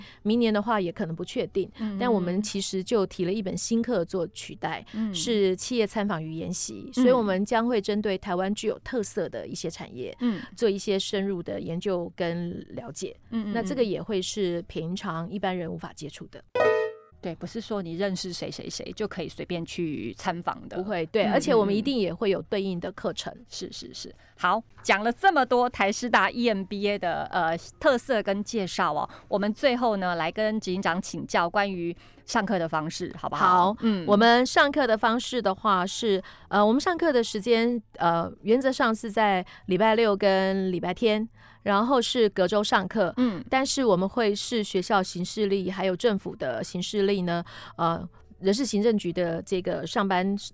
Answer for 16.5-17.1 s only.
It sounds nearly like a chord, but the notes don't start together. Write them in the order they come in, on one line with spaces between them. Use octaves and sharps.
B4 D#5 A4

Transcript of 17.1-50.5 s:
对，不是说你认识谁谁谁就可以随便去参访的，不会。对，而且我们一定也会有对应的课程。是是是。好，讲了这么多台师大 EMBA 的呃特色跟介绍哦，我们最后呢来跟执行长请教关于。上课的方式好不好？好，嗯，我们上课的方式的话是，呃，我们上课的时间，呃，原则上是在礼拜六跟礼拜天，然后是隔周上课，嗯，但是我们会视学校行事历还有政府的行事历呢，呃，人事行政局的这个上班